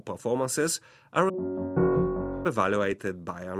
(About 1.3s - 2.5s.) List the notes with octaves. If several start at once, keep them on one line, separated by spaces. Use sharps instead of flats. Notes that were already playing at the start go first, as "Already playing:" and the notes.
Already playing: F#3
F#2
F#2
F#1 F#4
F#1
F#2